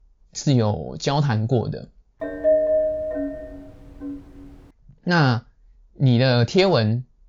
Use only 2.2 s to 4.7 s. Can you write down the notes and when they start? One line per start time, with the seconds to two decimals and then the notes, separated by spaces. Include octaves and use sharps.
2.21 D4 G4 A#4 C#5 E5
2.44 D#5
2.66 D#5
3.11 C#4 F#4 B4 E5
4.00 C#4 F#4 B4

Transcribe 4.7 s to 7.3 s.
那你的贴文